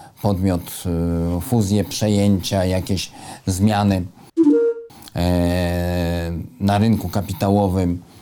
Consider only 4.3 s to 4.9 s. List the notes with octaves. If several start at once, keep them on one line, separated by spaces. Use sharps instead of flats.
E4
D4
A#4